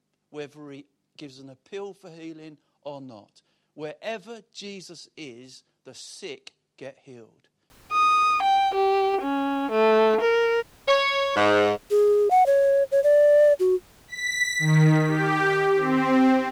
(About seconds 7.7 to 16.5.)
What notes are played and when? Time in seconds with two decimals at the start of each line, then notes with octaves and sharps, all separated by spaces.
7.92 D#6
8.43 G5
8.75 G4
9.22 C#4
9.71 A3
10.21 A#4
10.88 C#5
11.36 G#2
11.91 G#4
12.31 F#5
12.46 C#5
12.92 C#5
13.04 D5
13.60 F#4
14.08 B6
14.59 D#3
15.08 G4
15.77 C4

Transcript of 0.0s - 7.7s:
whether he gives an appeal for healing or not. Wherever Jesus is, the sick get healed.